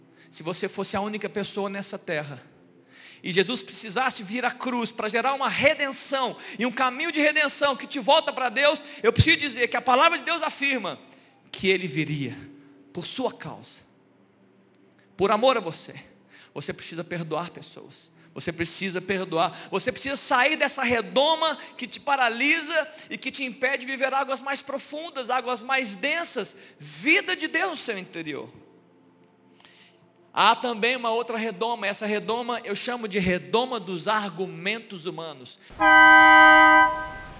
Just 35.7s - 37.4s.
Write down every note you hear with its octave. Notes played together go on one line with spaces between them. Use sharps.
D#4 G5 B5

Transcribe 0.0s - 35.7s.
se você fosse a única pessoa nessa terra, e Jesus precisasse vir à cruz para gerar uma redenção e um caminho de redenção que te volta para Deus, eu preciso dizer que a palavra de Deus afirma que Ele viria por sua causa, por amor a você. Você precisa perdoar pessoas. Você precisa perdoar. Você precisa sair dessa redoma que te paralisa e que te impede de viver águas mais profundas, águas mais densas. Vida de Deus no seu interior. Há também uma outra redoma, essa redoma eu chamo de redoma dos argumentos humanos.